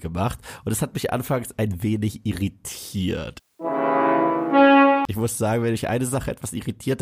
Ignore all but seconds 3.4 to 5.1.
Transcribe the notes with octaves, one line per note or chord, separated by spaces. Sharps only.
D#2 C#3 E3 E4
C#4